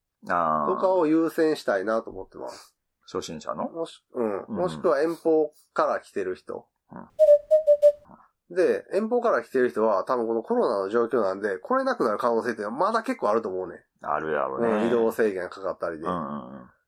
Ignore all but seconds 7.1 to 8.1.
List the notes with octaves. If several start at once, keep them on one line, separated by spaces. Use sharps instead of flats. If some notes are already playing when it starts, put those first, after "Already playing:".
D#5
D5
D#5
D5
D5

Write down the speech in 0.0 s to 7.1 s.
とかを優先したいなと思ってます。初心者の？もし、うん。うんもしくは遠方から来てる人。